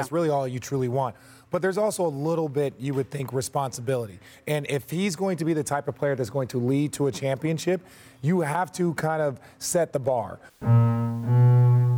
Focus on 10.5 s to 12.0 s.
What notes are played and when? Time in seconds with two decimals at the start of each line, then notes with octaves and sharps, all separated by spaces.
10.62 A#2
11.23 B2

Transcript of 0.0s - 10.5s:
that's really all you truly want. But there's also a little bit you would think responsibility. And if he's going to be the type of player that's going to lead to a championship, you have to kind of set the bar.